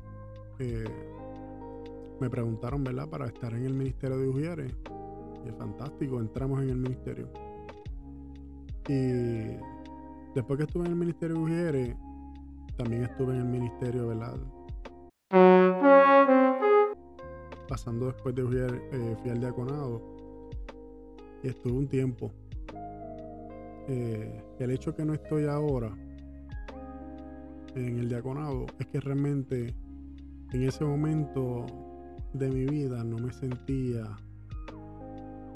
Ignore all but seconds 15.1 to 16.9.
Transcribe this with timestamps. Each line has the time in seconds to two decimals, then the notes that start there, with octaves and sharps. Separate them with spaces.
15.33 F#3
15.82 C#4
16.28 C4
16.61 G#4